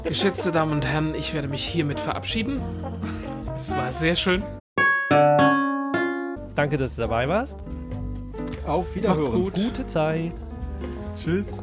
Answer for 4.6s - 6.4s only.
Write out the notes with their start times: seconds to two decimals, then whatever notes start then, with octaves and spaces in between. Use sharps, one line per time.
4.78 C#5
5.11 D3
5.39 C#4
5.94 F4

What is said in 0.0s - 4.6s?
geschätzte Damen und Herren, ich werde mich hiermit verabschieden. Es war sehr schön.